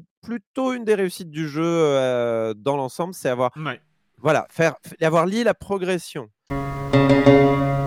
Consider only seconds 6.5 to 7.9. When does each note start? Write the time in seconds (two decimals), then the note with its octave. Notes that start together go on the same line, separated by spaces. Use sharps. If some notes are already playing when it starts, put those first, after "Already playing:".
Already playing: C#3
6.93 C#3
7.09 C#3
7.26 C#3